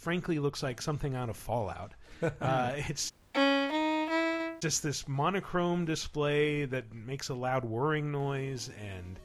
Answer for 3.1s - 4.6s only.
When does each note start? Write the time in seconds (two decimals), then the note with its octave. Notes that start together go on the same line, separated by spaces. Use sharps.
3.35 C#4
3.73 D#4
4.09 E4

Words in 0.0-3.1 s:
frankly looks like something out of Fallout. uh, it's